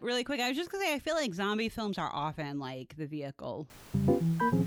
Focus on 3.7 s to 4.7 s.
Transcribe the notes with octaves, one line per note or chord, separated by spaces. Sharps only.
F2 C#3 G3
B3 C#4 F4 G4 B4
E3
A#3 A#4 B5 G6
A2 D#3 F3 C4 C#4 G#4